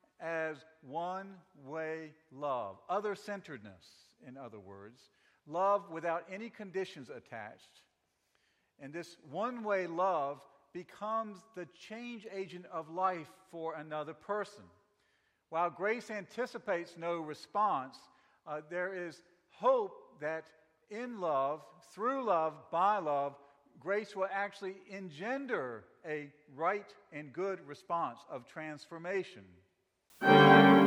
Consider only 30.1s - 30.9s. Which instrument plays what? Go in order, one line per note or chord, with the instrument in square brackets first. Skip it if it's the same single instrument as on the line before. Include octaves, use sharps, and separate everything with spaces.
[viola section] D3 G3 A#3 C#4 G5